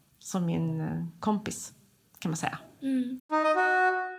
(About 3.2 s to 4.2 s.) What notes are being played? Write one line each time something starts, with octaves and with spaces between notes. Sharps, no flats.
D#4
D#5
F#4